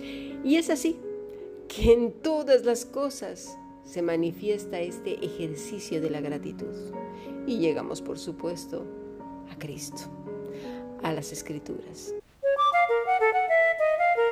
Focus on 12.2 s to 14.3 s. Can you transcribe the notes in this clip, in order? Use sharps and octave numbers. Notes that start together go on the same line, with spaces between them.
C#5
D6
F5
A#4
F#5
A4
F#5
E5
D#5
F5
A#4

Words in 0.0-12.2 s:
Y es así que en todas las cosas se manifiesta este ejercicio de la gratitud. Y llegamos, por supuesto, a Cristo, a las escrituras.